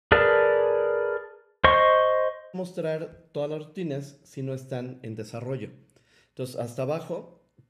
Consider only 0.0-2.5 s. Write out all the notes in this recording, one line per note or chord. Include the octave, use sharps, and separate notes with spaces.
G#4 A#4 B4 D5 A5
C5 D#5 C6 C#6